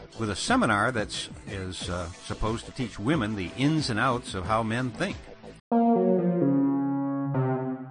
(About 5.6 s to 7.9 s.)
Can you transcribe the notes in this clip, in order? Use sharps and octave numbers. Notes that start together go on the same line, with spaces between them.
A#3
F#3
F3
C#3
C3